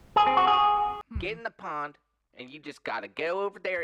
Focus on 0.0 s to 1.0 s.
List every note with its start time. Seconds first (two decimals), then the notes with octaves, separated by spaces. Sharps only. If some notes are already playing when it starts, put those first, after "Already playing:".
0.16 G#4
0.27 C4
0.37 F#4
0.47 G#4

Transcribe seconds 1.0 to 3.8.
Get in the pond, and you just gotta go over there.